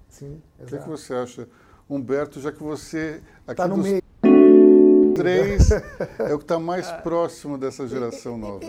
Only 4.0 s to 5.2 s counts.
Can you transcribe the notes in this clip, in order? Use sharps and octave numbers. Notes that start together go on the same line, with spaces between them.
A3 C4 D4 F#4